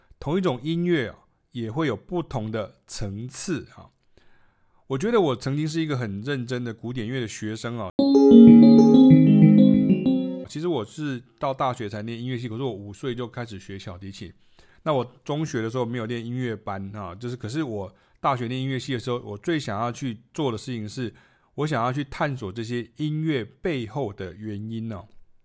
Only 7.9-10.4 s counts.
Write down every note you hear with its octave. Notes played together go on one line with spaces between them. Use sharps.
C#4
G#4
A#3
D#3
C#4
G#4
C4
D#3
G#3
D#3
C4
D#3
F#3
C4